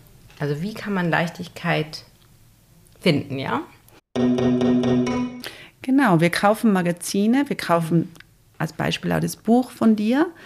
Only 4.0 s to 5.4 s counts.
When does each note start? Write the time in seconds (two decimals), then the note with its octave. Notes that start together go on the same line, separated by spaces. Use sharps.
4.16 B2
4.38 B2
4.61 B2
4.84 B2
5.07 B3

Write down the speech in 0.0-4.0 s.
Also wie kann man Leichtigkeit finden, ja?